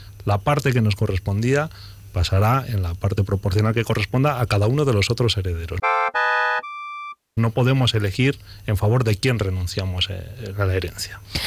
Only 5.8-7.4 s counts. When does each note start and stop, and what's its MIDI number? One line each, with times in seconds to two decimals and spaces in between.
5.83 6.08 69
5.83 6.08 72
5.83 6.08 77
5.83 6.08 79
5.83 6.08 86
6.15 6.59 71
6.15 6.59 75
6.15 6.59 80
6.15 6.59 81
6.63 7.12 86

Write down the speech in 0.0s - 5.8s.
la parte que nos correspondía pasará en la parte proporcional que corresponda a cada uno de los otros herederos.